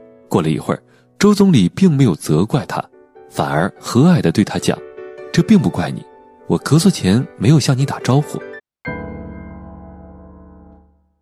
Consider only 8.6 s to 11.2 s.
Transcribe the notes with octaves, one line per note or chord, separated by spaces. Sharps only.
F#1 D2 B4 G6 C7